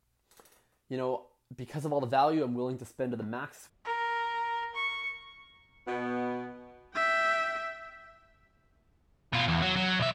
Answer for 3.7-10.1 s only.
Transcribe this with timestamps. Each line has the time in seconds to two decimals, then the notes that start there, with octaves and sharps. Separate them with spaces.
3.85 A#4
4.75 C#6
5.87 B2 B3
6.95 E5 G5
9.33 B2 F4
9.48 E2
9.62 F#3
9.76 F#3
9.99 B1 E5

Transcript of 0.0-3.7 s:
you know, because of all the value I'm willing to spend to the max this